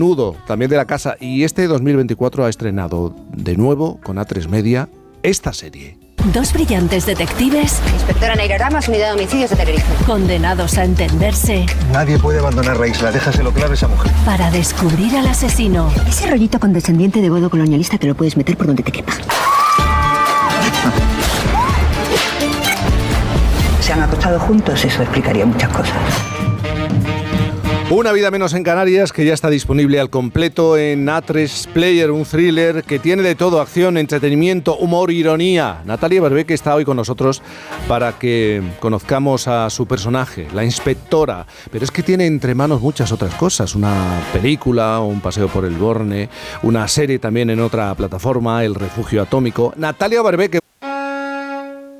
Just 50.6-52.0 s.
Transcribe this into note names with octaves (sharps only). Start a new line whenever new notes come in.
C#4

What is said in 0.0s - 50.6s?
Nudo, también de la casa, y este 2024 ha estrenado de nuevo con A3 Media esta serie. Dos brillantes detectives Inspectora Neira Ramas, unidad de homicidios de terrorismo. condenados a entenderse Nadie puede abandonar la isla, déjaselo claro a esa mujer. para descubrir al asesino. Ese rollito condescendiente de godo colonialista te lo puedes meter por donde te quepa. Se han acostado juntos, eso explicaría muchas cosas. Una vida menos en Canarias que ya está disponible al completo en A3 Player, un thriller que tiene de todo, acción, entretenimiento, humor, ironía. Natalia Barbeque está hoy con nosotros para que conozcamos a su personaje, la inspectora, pero es que tiene entre manos muchas otras cosas, una película, un paseo por el Borne, una serie también en otra plataforma, El Refugio Atómico. Natalia Barbeque,